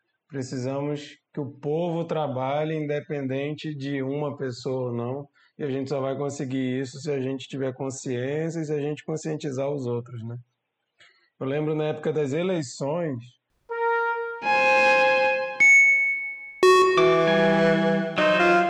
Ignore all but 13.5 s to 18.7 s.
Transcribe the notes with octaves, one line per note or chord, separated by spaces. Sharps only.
A#4
C5 G#5
C#7
F#4
E3 D6
G3 G#5
F#3 D#4 C5
F4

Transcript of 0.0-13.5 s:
Precisamos que o povo trabalhe independente de uma pessoa ou não, e a gente só vai conseguir isso se a gente tiver consciência e se a gente conscientizar os outros, né? Eu lembro na época das eleições,